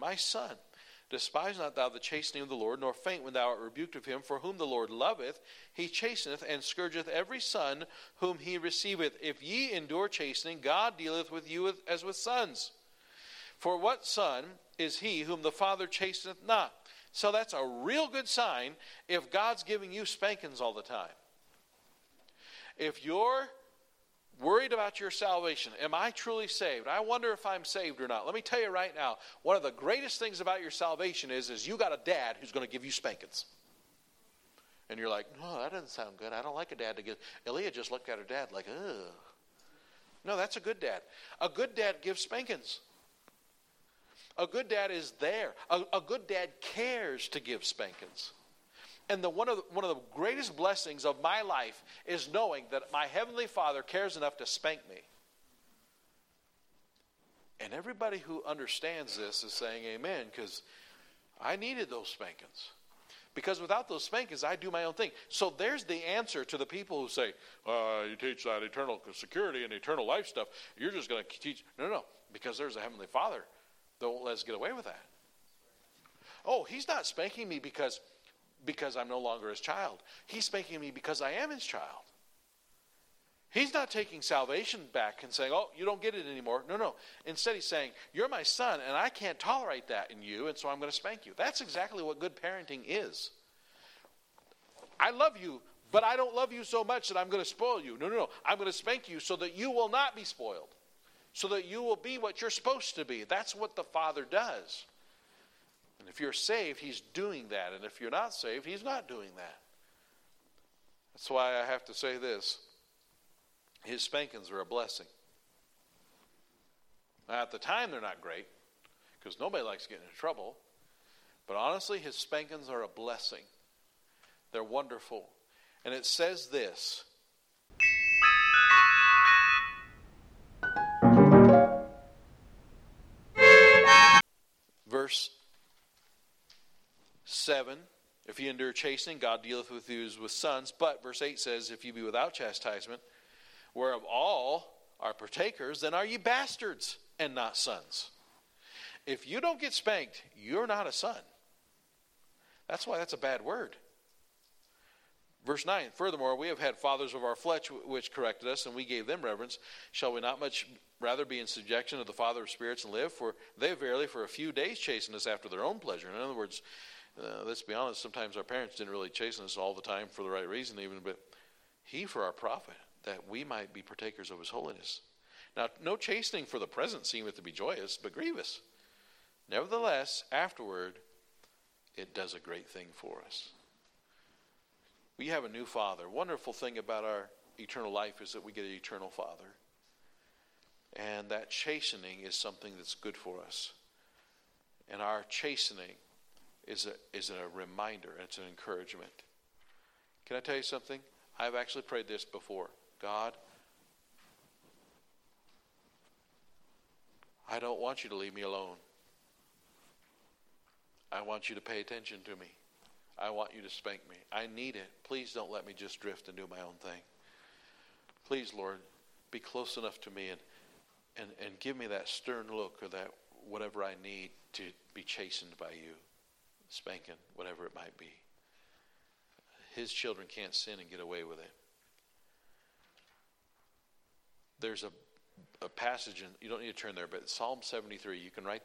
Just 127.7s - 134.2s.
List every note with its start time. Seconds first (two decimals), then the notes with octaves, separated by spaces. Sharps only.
127.80 B6 C#7 E7
128.22 D#6 E6 G#6 A6 D#7
128.54 F#6
128.70 C#6 F#6 A#6 B6 E7
129.25 F#6 A#6 D#7
130.63 F#6
130.76 G#5
131.02 B1 A#2
131.16 D3 G3 C#4 A#4
131.31 D#2 A#2 G3 D#4 D5
131.49 C#5 F5
133.37 A4 C5 C#5
133.86 G#5 A#5 C#6 E6 G6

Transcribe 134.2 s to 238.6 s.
verse 7 if ye endure chastening, God dealeth with you as with sons. But, verse 8 says, If ye be without chastisement, whereof all are partakers, then are ye bastards and not sons. If you don't get spanked, you're not a son. That's why that's a bad word. Verse 9 Furthermore, we have had fathers of our flesh which corrected us, and we gave them reverence. Shall we not much rather be in subjection to the Father of spirits and live? For they verily for a few days chastened us after their own pleasure. In other words, uh, let's be honest, sometimes our parents didn't really chasten us all the time for the right reason, even, but He for our profit, that we might be partakers of His holiness. Now, no chastening for the present seemeth to be joyous, but grievous. Nevertheless, afterward, it does a great thing for us. We have a new Father. Wonderful thing about our eternal life is that we get an eternal Father. And that chastening is something that's good for us. And our chastening is a, is a reminder, it's an encouragement. Can I tell you something? I've actually prayed this before. God, I don't want you to leave me alone. I want you to pay attention to me. I want you to spank me. I need it. Please don't let me just drift and do my own thing. Please, Lord, be close enough to me and, and, and give me that stern look or that whatever I need to be chastened by you spanking, whatever it might be. His children can't sin and get away with it. There's a, a passage, and you don't need to turn there, but Psalm 73, you can write